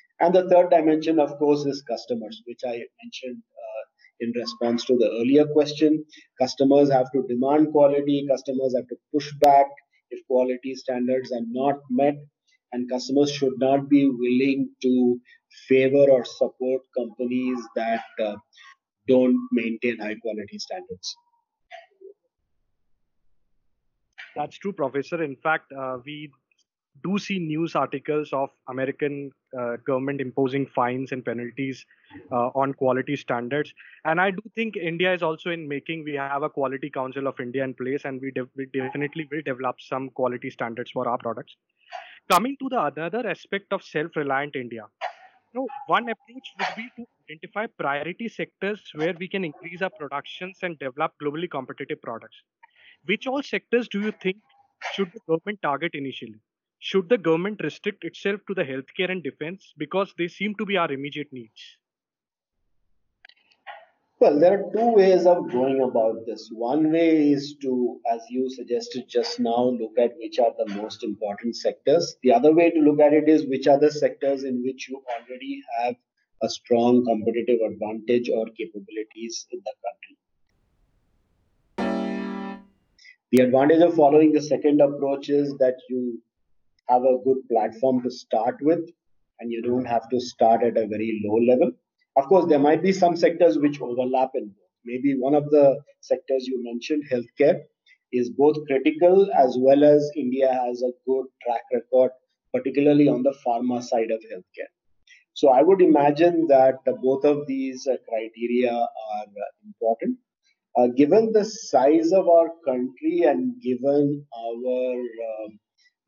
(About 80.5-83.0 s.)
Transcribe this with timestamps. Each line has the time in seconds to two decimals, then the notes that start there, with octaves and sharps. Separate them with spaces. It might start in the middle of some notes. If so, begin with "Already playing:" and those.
81.78 G3 A#3 C#4 E4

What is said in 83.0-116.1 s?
The advantage of following the second approach is that you have a good platform to start with and you don't have to start at a very low level. Of course, there might be some sectors which overlap in both. Maybe one of the sectors you mentioned, healthcare, is both critical as well as India has a good track record, particularly on the pharma side of healthcare. So I would imagine that both of these uh, criteria are uh, important. Uh, given the size of our country and given our uh,